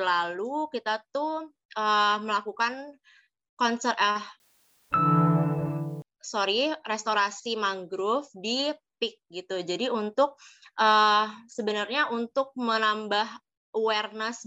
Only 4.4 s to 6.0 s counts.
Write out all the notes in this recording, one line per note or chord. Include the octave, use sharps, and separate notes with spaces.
D3 E3 E6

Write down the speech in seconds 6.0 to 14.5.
sorry restorasi mangrove di Peak gitu. Jadi untuk uh, sebenarnya untuk menambah awareness